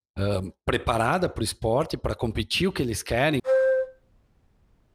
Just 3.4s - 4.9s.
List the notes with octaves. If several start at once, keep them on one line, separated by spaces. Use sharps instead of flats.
C5